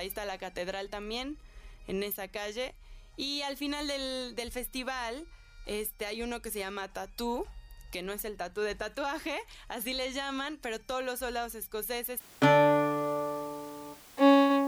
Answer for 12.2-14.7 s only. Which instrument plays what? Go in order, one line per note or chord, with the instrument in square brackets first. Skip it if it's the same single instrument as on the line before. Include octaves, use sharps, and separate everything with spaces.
[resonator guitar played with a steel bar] D3 D4
[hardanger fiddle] C#4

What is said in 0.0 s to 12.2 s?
Ahí está la catedral también, en esa calle. Y al final del, del festival este, hay uno que se llama Tatú, que no es el tatú de tatuaje, así le llaman, pero todos los soldados escoceses